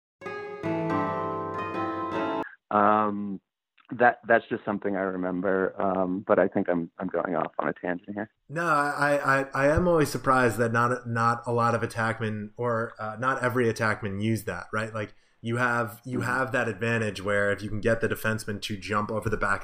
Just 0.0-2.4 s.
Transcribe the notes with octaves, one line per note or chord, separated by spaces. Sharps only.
G#4 C#5
E3 A3
G2 C4 G4
F4 D#5
C4 E4 F4
A3 C#4 D#4 E4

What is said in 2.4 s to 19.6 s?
um, that that's just something I remember. Um, but I think I'm I'm going off on a tangent here. No, I, I, I am always surprised that not not a lot of attackmen or uh, not every attackman use that, right? Like you have you Mhm. have that advantage where if you can get the defenseman to jump over the back